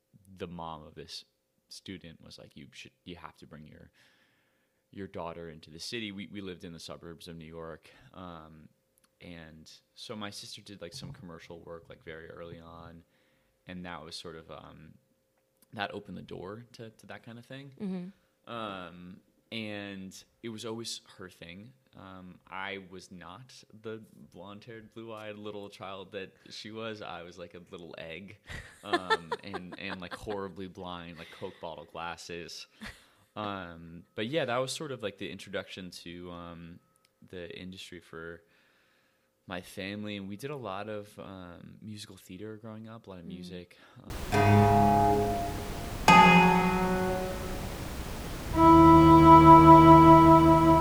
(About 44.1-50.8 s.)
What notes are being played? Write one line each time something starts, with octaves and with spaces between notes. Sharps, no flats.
G#2 C#3
F3 F#3 G#4 A5
D#2 E4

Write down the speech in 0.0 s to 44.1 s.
the mom of this student was like, "You should, you have to bring your your daughter into the city." We we lived in the suburbs of New York, um, and so my sister did like some commercial work like very early on, and that was sort of um, that opened the door to to that kind of thing. Mm-hmm. Um, and it was always her thing. Um, I was not the blonde-haired, blue-eyed little child that she was. I was like a little egg, um, and and like horribly blind, like Coke bottle glasses. Um, but yeah, that was sort of like the introduction to um, the industry for my family, and we did a lot of um, musical theater growing up, a lot of music, um, Mm.